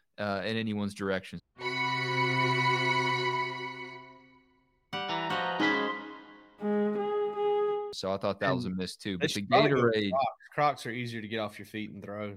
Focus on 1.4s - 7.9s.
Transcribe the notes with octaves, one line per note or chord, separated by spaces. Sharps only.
C3 F#4 B5 C#7
G3 G4 F#5
E3 A#5
F3 F#4 B4 D#5
G#3 C#4 D#4 G#4 C5 B5
C6
G#3
G#4
G#4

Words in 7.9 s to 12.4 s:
So I thought that was a miss too. But the should probably go with Gatorade, Crocs. Crocs are easier to get off your feet and throw.